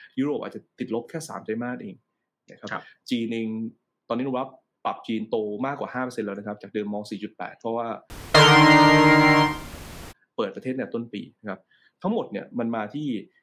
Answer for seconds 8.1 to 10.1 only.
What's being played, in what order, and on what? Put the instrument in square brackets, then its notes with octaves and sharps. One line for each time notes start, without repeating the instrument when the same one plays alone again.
[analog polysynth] D3 D#3 A#4 C6